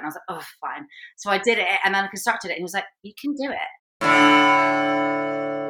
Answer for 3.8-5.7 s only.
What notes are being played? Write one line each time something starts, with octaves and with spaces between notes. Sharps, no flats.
A2 D3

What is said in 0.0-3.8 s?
And I was like, oh, fine. So I did it and then I constructed it. And he was like, you can do it.